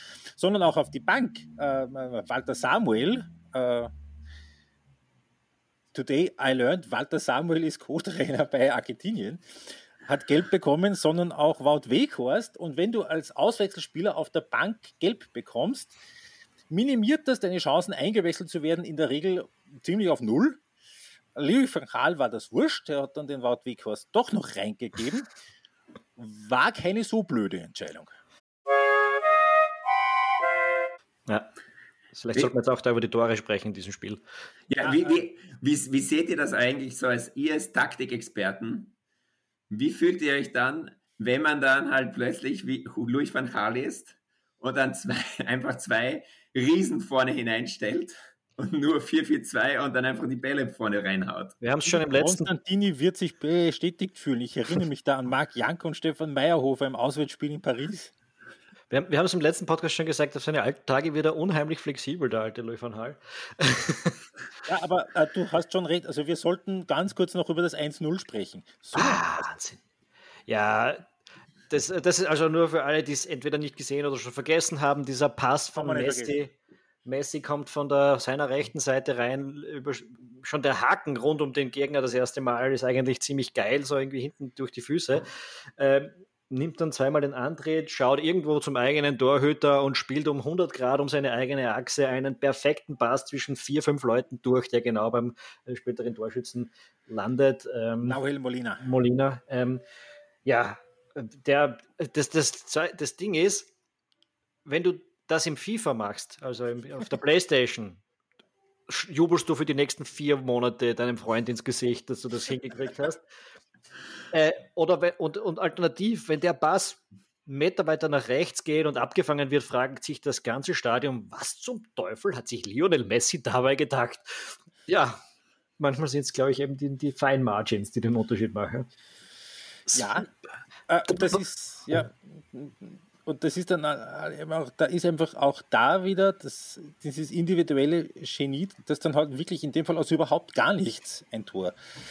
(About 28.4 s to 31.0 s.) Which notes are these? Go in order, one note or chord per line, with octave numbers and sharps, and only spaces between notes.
G#4 C#5 F5 C#6
D#5 F5 D#6
F#5 G5 B5 C6
F4 C5 E5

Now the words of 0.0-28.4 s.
Sondern auch auf die Bank. Äh, Walter Samuel, äh, Today I learned, Walter Samuel ist Co-Trainer bei Argentinien hat Gelb bekommen, sondern auch Wout Weghorst. Und wenn du als Auswechselspieler auf der Bank Gelb bekommst, minimiert das deine Chancen, eingewechselt zu werden, in der Regel ziemlich auf Null. Louis van Gaal war das wurscht, er hat dann den Wout Weghorst doch noch reingegeben. War keine so blöde Entscheidung.